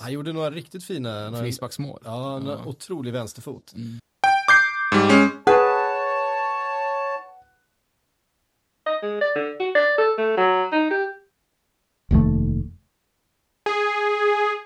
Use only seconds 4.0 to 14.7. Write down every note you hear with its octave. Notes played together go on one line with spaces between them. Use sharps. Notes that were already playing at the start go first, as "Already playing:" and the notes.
G5
D6 G6 C7
G#2 G3
G#3 C#4
G#4 B4 C#5 F#5 A5
D#5
G#3
D5
D3
F#4
D5
A4
A3
F#3
D#4
G4
F1 D#2 A#2 A3
G#4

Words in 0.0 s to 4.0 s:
han gjorde några riktigt fina... Frisparksmål. Ja, en otrolig vänsterfot.